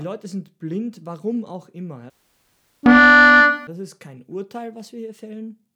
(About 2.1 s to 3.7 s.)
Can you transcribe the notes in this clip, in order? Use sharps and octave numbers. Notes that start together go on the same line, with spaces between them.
B3 D4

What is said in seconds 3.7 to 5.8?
Das ist kein Urteil, was wir hier fällen.